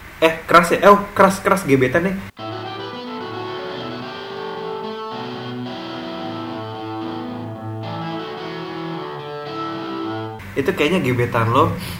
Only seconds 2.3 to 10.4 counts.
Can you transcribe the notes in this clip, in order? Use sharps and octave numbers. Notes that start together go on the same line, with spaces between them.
A2 E4
F#4
A2 G4
B4
B3 B4
A4
A2 F#4
F#4
A3
C#4
D4
B2
E4
F#4
A3 G4
A3
A3
A3
B2 F#4
B2
F#3 E4
B3
A2
A2
A2
B3
A2
A2
E3 D4
E4
A3
F#4
E3 F#4
E3
D3
D3
D3 E4
G3
A2